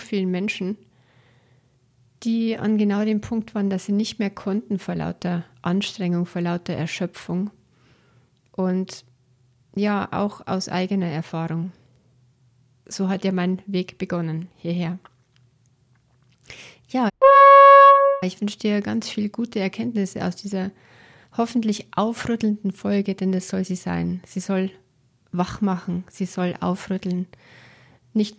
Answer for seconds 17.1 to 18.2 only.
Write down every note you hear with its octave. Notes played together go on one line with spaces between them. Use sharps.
C#5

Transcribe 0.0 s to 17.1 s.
vielen Menschen, die an genau dem Punkt waren, dass sie nicht mehr konnten vor lauter Anstrengung, vor lauter Erschöpfung und ja, auch aus eigener Erfahrung. So hat ja mein Weg begonnen hierher. Ja,